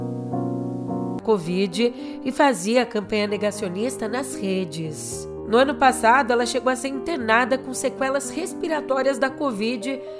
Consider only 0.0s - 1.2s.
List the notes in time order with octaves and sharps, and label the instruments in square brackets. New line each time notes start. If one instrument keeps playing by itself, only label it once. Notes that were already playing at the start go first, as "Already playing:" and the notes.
Already playing: [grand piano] B2 F#3 A#3 C#4 F4
B2 F#3 A#3 C#4 F4
B2 F#3 A#3 C#4 F4